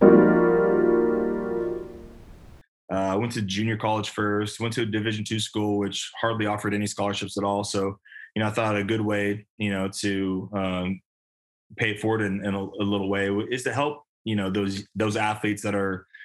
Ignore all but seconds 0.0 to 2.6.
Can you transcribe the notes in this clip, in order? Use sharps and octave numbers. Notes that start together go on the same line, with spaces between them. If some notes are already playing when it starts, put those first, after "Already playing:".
F3 G3 A#3 D#4 F4 F#4